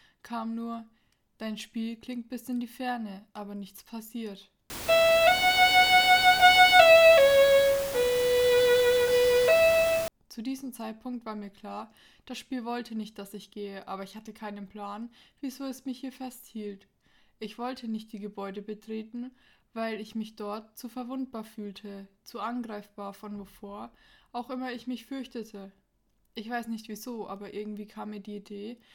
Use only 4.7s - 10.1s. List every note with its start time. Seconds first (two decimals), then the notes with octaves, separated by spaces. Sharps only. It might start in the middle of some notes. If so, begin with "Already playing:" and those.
4.88 E5
5.27 F#5
6.42 F#5
6.80 E5
7.18 C#5
7.94 B4
9.10 B4
9.48 E5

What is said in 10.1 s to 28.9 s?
Zu diesem Zeitpunkt war mir klar, das Spiel wollte nicht, dass ich gehe, aber ich hatte keinen Plan, wieso es mich hier festhielt. Ich wollte nicht die Gebäude betreten, weil ich mich dort zu verwundbar fühlte, zu angreifbar von wovor auch immer ich mich fürchtete. Ich weiß nicht wieso, aber irgendwie kam mir die Idee,